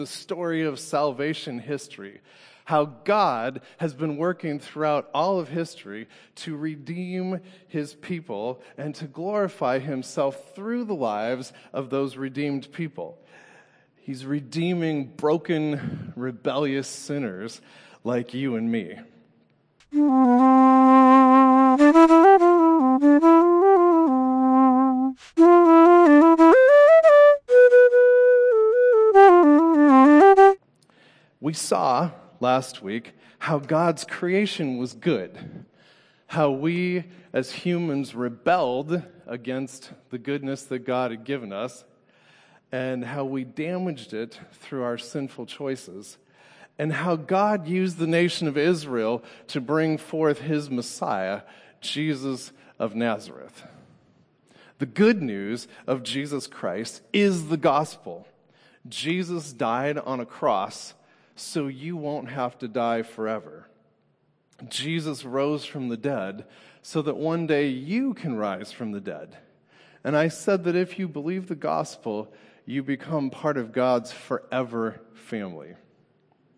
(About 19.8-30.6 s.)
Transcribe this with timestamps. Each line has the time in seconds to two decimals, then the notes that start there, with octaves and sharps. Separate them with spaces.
19.93 D4
20.09 C4
20.25 B3
20.39 C4
21.78 D4
21.93 E4
22.08 E4
22.24 G4
22.39 F4
22.59 E4
22.80 C4
23.00 D4
23.21 E4
23.41 F4
23.62 G4
23.76 F4
23.92 E4
24.07 C4
25.38 E4
25.45 F4
25.66 E4
25.86 F4
26.06 D4
26.21 E4
26.38 E4
26.53 C5
26.68 D5
26.88 E5
27.03 E5
27.09 D5
27.50 B4
27.71 B4
27.91 B4
28.52 A4
28.73 B4
28.93 A4
29.13 G4
29.29 F4
29.43 D4
29.59 E4
29.75 D4
29.90 C4
30.05 D4
30.21 G4
30.36 G4